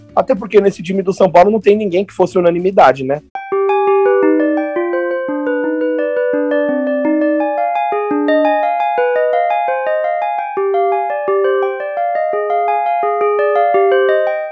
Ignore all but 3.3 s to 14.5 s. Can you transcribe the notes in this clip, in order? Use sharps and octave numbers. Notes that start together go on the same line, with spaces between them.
G5
G4
G#5
G4
B4
D#4
D5
G5
F4
C5
C5
D4
B4
D#4
B4
D5
B4
D4
D5
C4
D5
D#4
D5
G#5
F5
G#5
G#4
D4
D#5
G#5
F5
G#5
B4
D#5
F5
G#5
C5
D#5
F5
G#5
G5
G4
F5
G#5
D5
G4
C5
G5
D5
F5
D#5
G#4
F5
G#5
F5
G#4
G#4
D5
F5
G4
C5
D#5
G5